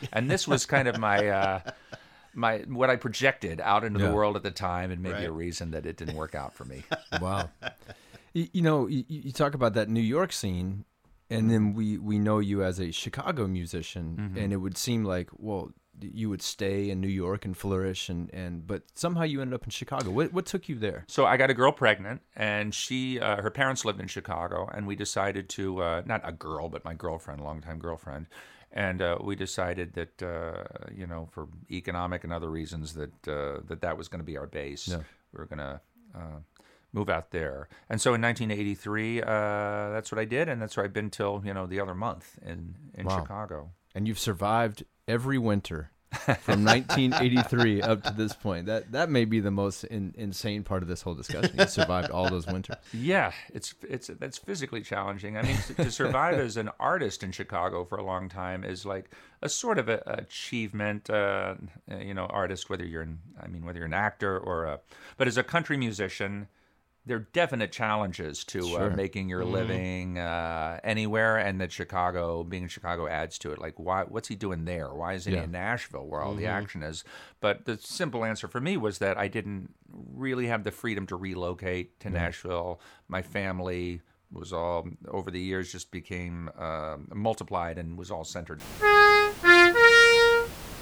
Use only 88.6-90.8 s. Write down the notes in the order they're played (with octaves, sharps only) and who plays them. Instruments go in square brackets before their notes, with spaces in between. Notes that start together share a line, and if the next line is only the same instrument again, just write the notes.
[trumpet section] G#4
F4
A#4